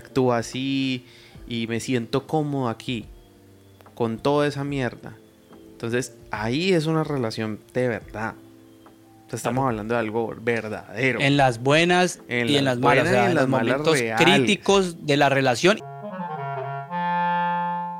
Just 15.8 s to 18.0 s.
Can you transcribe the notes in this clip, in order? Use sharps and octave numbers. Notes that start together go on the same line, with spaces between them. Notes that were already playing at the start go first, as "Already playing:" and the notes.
Already playing: C#3
G#3
F#3
F3
D#3
C#3
C3
C#3
F3